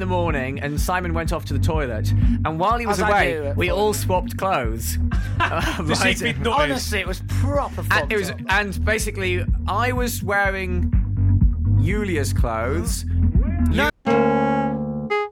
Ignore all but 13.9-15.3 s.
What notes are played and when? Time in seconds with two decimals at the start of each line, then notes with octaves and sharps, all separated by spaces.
14.06 D2 A#3 C#4
15.11 G#4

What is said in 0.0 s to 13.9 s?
the morning, and Simon went off to the toilet. And while he was As I do away, at we four. all swapped clothes. To see if he'd. Honestly, it was proper fun. and it was, and basically, I was wearing Julia's clothes. No,